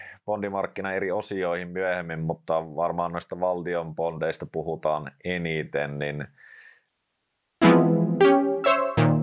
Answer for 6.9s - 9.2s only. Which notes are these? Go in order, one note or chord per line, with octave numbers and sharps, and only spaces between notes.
E3 F3 G#3 B3 C4 E4
C#4 G4
C5 C#5 E5 E6
A#2 D#3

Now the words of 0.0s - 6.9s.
bondimarkkina eri osioihin myöhemmin, mutta varmaan noista valtion bondeista puhutaan eniten, niin